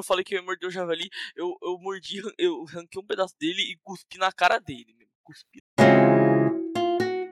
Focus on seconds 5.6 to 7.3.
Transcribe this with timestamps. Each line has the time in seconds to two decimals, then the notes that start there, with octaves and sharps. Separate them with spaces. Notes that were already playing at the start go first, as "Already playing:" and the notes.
5.78 C#3 E3 G#3 C4 F4 F#4
6.75 F4
7.00 F#4